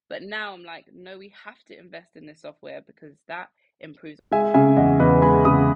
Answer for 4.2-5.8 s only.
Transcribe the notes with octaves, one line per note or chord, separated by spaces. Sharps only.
G#3 E5 G#5
C#3 E5 G#5
E2 D#5 F#5
E2 B4 D#5
G#3 G#5 B5
C#3 B5 D#6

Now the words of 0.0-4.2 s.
But now I'm like, no, we have to invest in this software because that improves